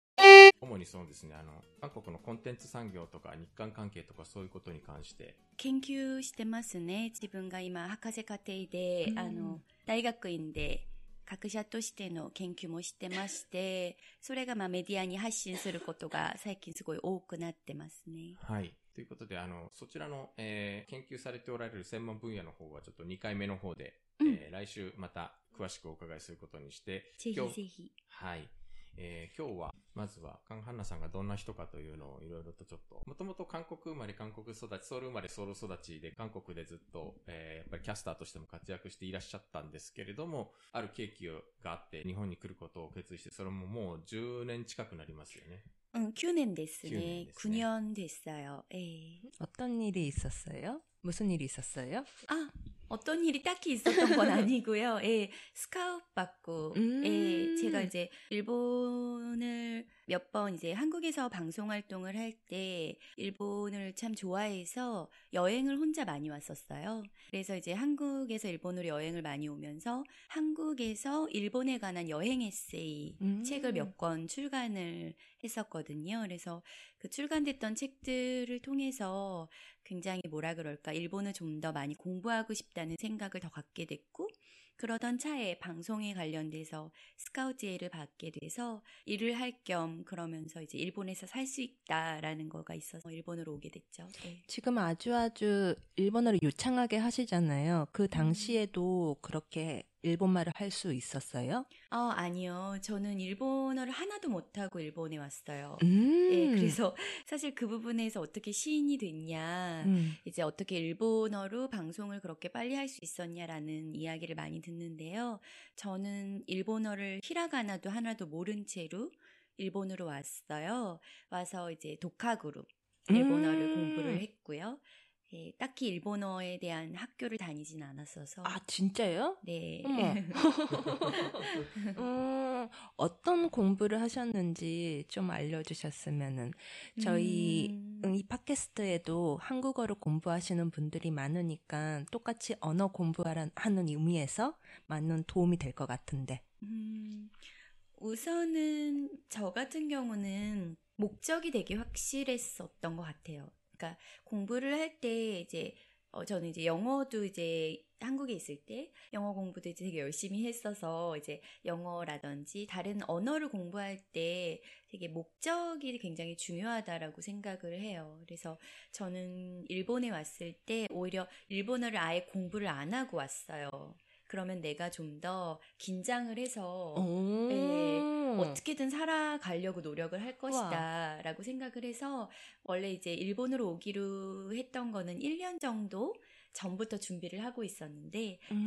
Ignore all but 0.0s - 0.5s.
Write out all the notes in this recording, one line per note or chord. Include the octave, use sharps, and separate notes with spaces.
G4